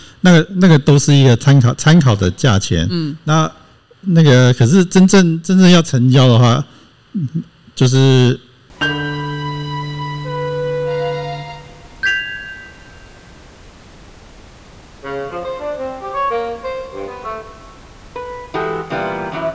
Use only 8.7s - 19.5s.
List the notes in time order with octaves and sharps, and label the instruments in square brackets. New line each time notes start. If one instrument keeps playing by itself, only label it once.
[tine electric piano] D3 [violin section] B5 [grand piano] G6 F7
[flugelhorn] B4
[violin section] F5 A#5
[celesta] G6 G#6 B6 F7
[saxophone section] C#3
F3
C5
D4
C4
G4
C#5
A#3
C5
G2
B3
A3
[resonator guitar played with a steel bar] B4
E3 G#3 F#4 G4 A4
A#2 E3 G3 B3 E4 F4
F#2 E3 F#3 E4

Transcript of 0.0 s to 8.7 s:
那个那个都是一个参考参考的价钱。嗯，那那个可是真正真正要成交的话，嗯就是